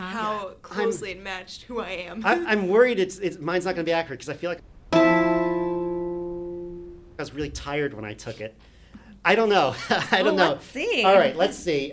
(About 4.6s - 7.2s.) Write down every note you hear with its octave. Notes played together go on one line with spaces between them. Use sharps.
F3 E4 A5